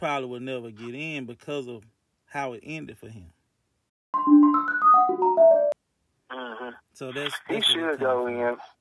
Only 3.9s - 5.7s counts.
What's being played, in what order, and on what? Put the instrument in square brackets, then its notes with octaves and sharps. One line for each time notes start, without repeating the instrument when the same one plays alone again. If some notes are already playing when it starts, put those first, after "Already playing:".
[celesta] C6
D4
C6
E6
F#6
D#6
F#5
F#4
A#5
E5
D5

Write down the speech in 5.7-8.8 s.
hmm So that's, He that's it should go in.